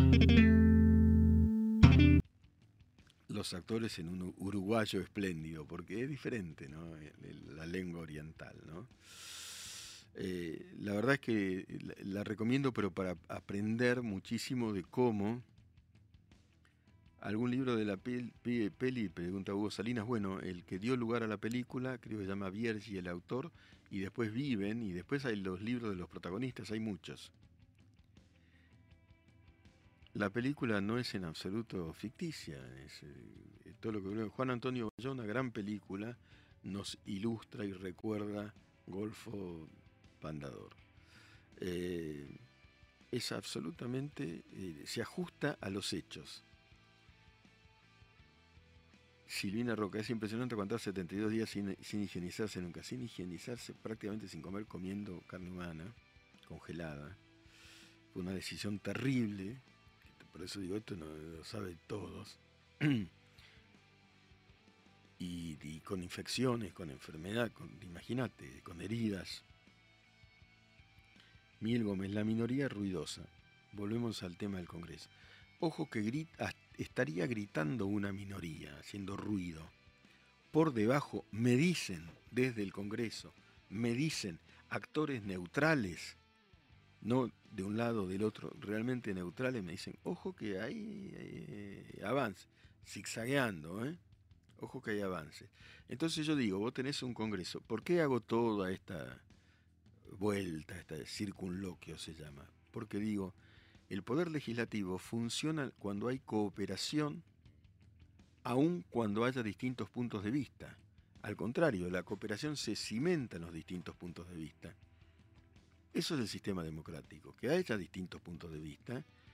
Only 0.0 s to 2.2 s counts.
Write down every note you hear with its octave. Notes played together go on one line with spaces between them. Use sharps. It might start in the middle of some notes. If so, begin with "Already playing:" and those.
Already playing: E2 C3
A#3
A3
A#3
A3
E2 C3 A#3
C4
D4